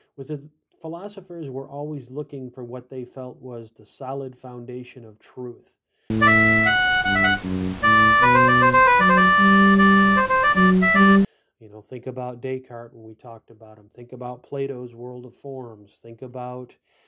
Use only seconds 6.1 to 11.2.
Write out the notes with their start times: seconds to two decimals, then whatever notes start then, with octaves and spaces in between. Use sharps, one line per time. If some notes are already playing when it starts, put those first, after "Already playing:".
Already playing: A2
6.21 D5
6.27 E5
6.66 F#5
7.05 G2 F#5
7.15 E5
7.24 F#5
7.43 F#2
7.82 A2 D5
8.21 B2 B4
8.34 C5
8.48 D5
8.61 C5
8.73 C5
8.87 B4
9.00 F#3 D5
9.09 C5
9.17 D5
9.39 G3
9.78 D5
10.17 C5
10.29 C5
10.43 D5
10.56 F#3 D5
10.82 E5
10.95 G3 D5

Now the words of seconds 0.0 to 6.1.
was that philosophers were always looking for what they felt was the solid foundation of truth.